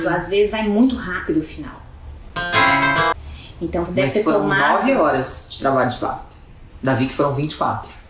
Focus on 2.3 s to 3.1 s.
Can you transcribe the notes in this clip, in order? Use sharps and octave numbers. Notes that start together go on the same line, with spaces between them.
F3
C4 C#4 E4 F4 G#4
C#3
C5
E3 A#3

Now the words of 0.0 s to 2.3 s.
parto, às vezes, vai muito rápido o final.